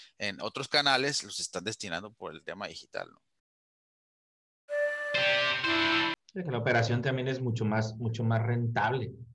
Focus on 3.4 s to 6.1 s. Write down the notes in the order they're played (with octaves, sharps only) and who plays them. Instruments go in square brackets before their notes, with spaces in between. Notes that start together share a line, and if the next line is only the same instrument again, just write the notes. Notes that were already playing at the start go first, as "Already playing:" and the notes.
[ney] D5
[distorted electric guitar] G4 C5
[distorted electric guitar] D4 C5 [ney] E4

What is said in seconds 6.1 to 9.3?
la operación también es mucho más, mucho más rentable,